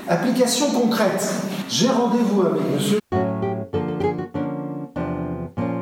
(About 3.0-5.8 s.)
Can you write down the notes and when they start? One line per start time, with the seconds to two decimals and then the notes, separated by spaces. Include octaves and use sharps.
3.12 A2 F#3 A3 C#4 F#4
3.42 G4
3.73 D3 F3 A#3 A4
3.88 A4
4.00 G4
4.04 G#4
4.18 F#4
4.34 D3 F3 A#3 C#4 D4
4.96 E2 C3 F3 D4
5.57 A#2 F3 A#3 C#4